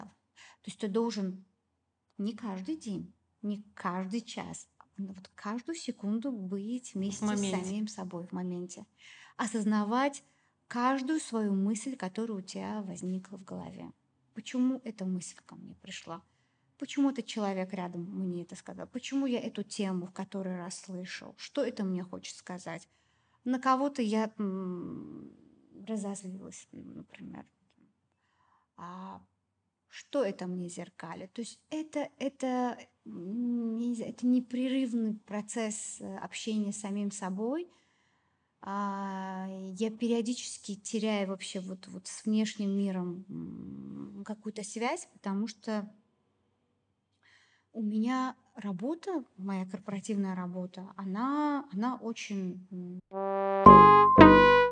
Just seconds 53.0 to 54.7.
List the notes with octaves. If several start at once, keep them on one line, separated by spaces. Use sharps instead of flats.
G3
G1 G#4 C6
G1 D#4 B4